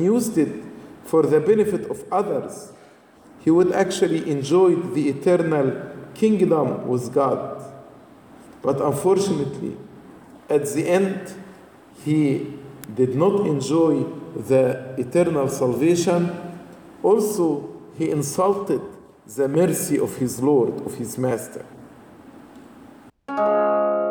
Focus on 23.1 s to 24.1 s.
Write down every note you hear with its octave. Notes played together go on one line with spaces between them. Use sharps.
C#4
G#3
F3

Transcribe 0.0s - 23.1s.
used it for the benefit of others, he would actually enjoy the eternal kingdom with God. But unfortunately, at the end, he did not enjoy the eternal salvation. Also, he insulted the mercy of his Lord, of his Master.